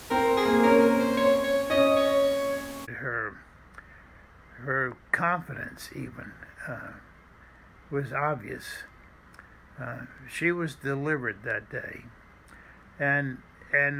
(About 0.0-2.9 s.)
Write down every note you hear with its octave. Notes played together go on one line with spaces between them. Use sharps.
C4 A#4
G#4
A#3
C#4 A#4
A#4
C5
C#5
C#5
C#4 D#5
C#5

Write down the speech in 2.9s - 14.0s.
her, her confidence, even, uh, was obvious. Uh, she was delivered that day, and and